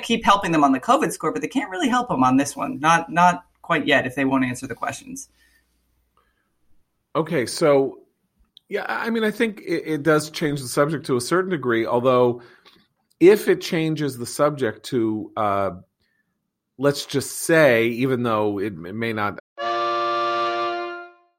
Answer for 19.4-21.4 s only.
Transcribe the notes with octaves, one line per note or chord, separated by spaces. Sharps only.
F4 D5